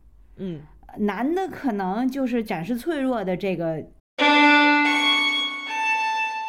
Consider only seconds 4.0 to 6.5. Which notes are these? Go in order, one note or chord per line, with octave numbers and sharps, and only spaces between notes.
D4
C#6
A5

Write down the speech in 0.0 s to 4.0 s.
嗯。男的可能就是展示脆弱的这个